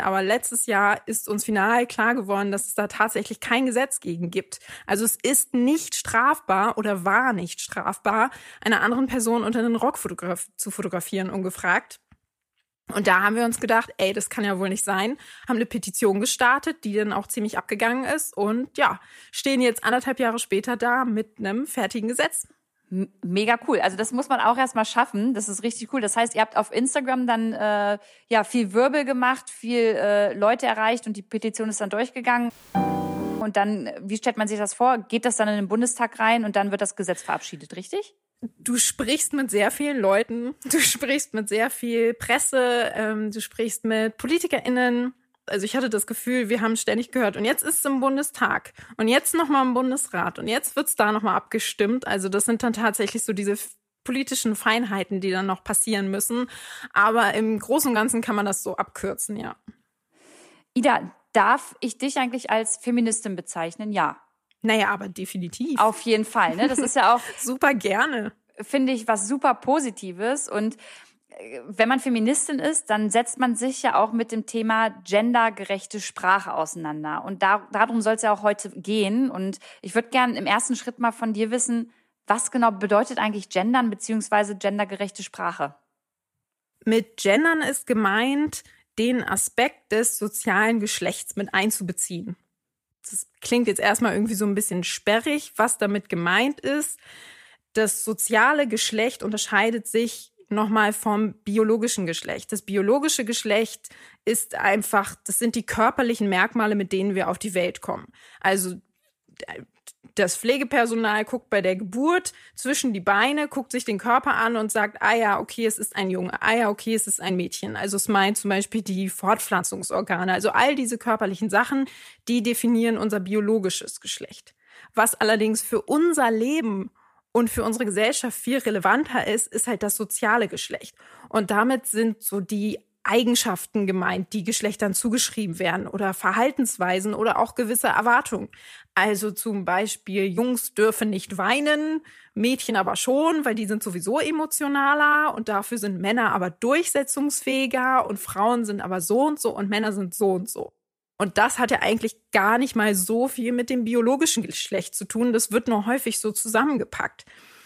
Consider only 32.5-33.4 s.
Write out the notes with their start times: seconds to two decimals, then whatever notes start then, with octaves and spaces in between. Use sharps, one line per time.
32.75 F#2 D#3 F#3 B3 D4 G5
33.17 D#3 G3 A#3 C#4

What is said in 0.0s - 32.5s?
Aber letztes Jahr ist uns final klar geworden, dass es da tatsächlich kein Gesetz gegen gibt. Also es ist nicht strafbar oder war nicht strafbar, einer anderen Person unter den Rock fotograf zu fotografieren, ungefragt. Und da haben wir uns gedacht, ey, das kann ja wohl nicht sein. Haben eine Petition gestartet, die dann auch ziemlich abgegangen ist. Und ja, stehen jetzt anderthalb Jahre später da mit einem fertigen Gesetz. Mega cool. Also das muss man auch erstmal schaffen. Das ist richtig cool. Das heißt, ihr habt auf Instagram dann äh, ja viel Wirbel gemacht, viel äh, Leute erreicht und die Petition ist dann durchgegangen.